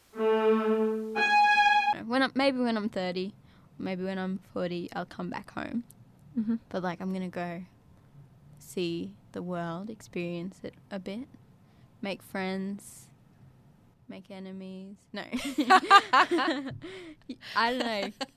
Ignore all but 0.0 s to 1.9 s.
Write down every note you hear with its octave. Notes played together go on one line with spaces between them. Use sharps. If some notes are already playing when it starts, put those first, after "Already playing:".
A3
G#5